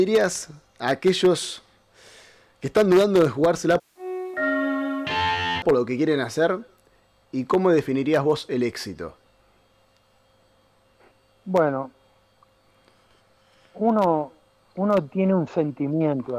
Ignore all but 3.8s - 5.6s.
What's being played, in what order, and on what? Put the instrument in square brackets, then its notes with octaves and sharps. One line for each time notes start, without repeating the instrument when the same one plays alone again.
[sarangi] F#4
[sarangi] C#4 [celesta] D#5 F6 A#6
[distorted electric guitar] C4 F4 [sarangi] A4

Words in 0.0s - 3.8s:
dirías a aquellos que están dudando de jugársela